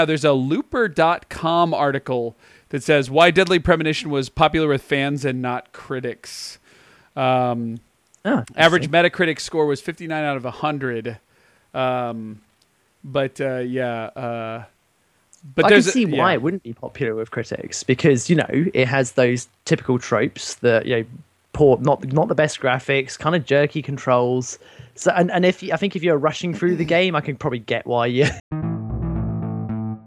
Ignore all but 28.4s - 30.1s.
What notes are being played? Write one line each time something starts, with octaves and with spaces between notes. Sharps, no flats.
D#3
A2 E3
B1
E3
A2
A2
A2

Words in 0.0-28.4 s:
There's a Looper.com article that says why Deadly Premonition was popular with fans and not critics. Um, Ah, average Metacritic score was 59 out of 100. Um, but uh, yeah, uh, but I can see why yeah. it wouldn't be popular with critics because you know it has those typical tropes that you know poor not not the best graphics, kind of jerky controls. So and, and if you, I think if you're rushing through the game, I can probably get why you.